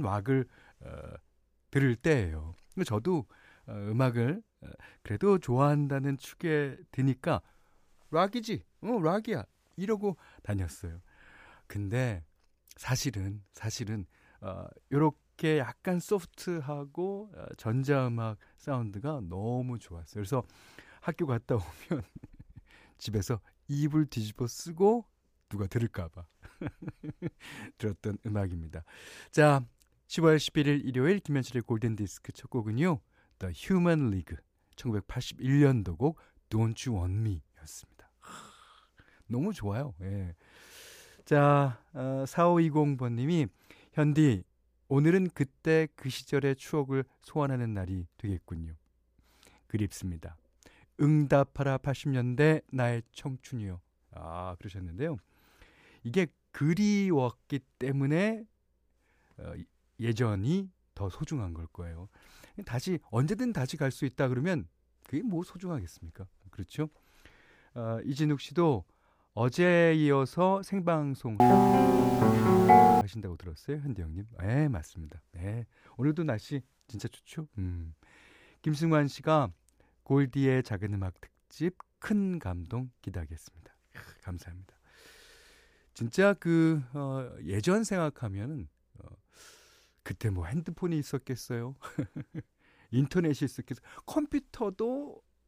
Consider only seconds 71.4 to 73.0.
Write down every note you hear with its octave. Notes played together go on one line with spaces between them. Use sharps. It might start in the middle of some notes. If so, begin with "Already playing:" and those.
Already playing: B2 F#5 G#5
G3
C4
B2
A2
F#3
A#3 F#5 G#5